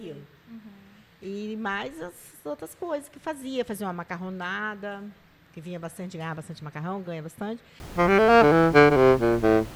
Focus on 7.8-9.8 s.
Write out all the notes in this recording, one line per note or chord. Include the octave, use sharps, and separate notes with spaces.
F3
G3
A3
A#3
D3
E3
D3
D3
C3
A#2
A2